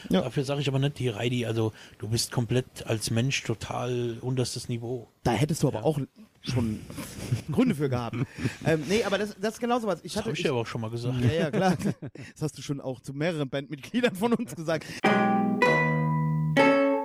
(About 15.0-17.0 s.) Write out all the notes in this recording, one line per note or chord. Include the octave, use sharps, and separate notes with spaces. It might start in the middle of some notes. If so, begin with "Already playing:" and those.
B1 G#3 G4
D#2 B4
C#4 A4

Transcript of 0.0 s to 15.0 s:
Ja. Dafür sage ich aber nicht, die Reidi, also du bist komplett als Mensch total unterstes Niveau. Da hättest du aber ja. auch schon Gründe für gehabt. ähm, nee, aber das, das ist genauso was. Ich hatte, das habe ich dir aber auch schon mal gesagt. Ja, ja, klar. Das hast du schon auch zu mehreren Bandmitgliedern von uns gesagt.